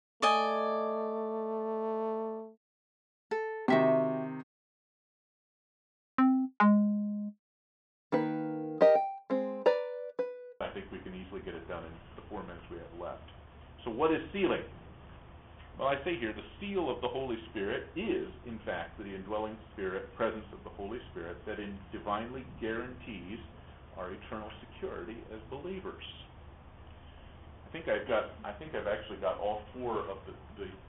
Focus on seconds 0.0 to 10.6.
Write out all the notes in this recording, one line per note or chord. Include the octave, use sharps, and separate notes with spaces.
A3 D5 D#5 G#5
A4
C3 D#3 F#4 E5 G5
C4
G#3
D#3 A#3 B4
G4 A#4 D#5
G5
G#3 C4
B4 D5 A#5
B4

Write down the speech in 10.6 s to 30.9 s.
I think we can easily get it done in the four minutes we have left. So what is sealing? Well, I say here, the seal of the Holy Spirit is, in fact, the indwelling spirit, presence of the Holy Spirit that in divinely guarantees our eternal security as believers. I think I've got, I think I've actually got all four of the, the,